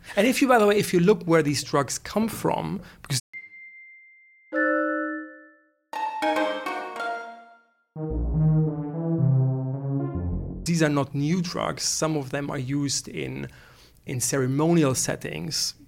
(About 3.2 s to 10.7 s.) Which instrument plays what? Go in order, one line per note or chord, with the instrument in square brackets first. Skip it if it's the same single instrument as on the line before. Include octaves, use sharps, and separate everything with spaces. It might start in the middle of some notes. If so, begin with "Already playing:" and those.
[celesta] C7
D#4 C5 D5 E6 F#6 A6
[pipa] A5 A#5
D#4 A#4 G#5
G#3 D4 A4 C5
A#3 F#4
A#3 F5
[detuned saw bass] D#3
A#1
D#3
D3
E3
C3
C#3
F4
F2
F#1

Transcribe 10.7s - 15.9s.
these are not new drugs, some of them are used in in ceremonial settings.